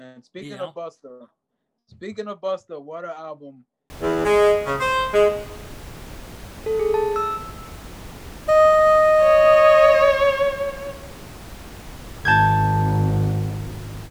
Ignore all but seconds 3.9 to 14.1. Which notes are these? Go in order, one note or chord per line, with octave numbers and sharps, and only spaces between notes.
E2
G#3
C#3
C5
G#3
A4
G#4
A5
E6
D#5
C#5
G#1 A5 G6 G#6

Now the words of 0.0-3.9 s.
And speaking Yeah. of Busta, speaking of Busta, what a album